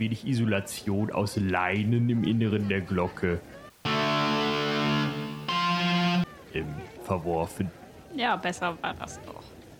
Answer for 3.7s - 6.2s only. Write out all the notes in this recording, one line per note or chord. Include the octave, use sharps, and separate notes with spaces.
D3 A3
F3 C6